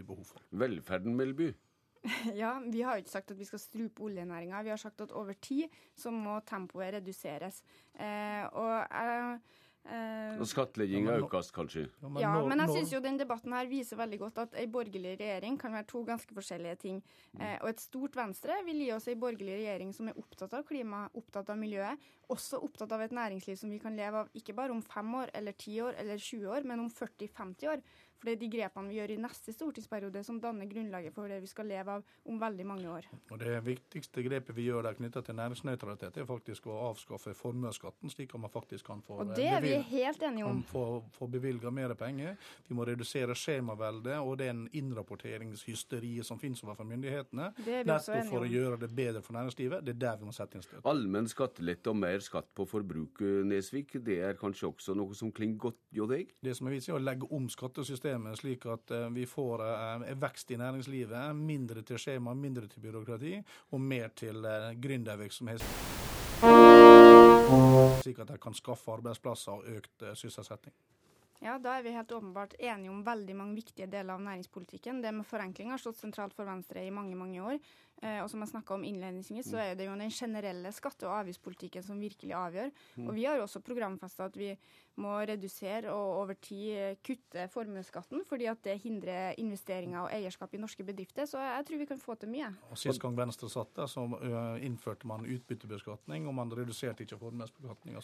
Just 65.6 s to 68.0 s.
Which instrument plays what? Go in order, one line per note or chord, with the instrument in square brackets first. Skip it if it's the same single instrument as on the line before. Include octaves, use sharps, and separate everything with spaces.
[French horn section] D#3 D4 F4 [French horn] A#3
[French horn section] C3